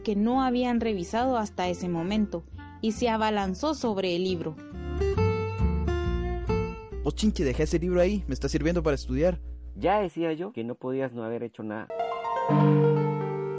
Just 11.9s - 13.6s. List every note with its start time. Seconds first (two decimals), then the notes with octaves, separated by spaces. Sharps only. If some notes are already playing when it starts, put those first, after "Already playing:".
Already playing: A#4 E5
11.99 F5
12.12 C6
12.24 A#5
12.36 C5
12.49 D3 G3 D4
12.60 A#4
12.72 A#4
12.84 A#4
12.96 A4
13.21 G4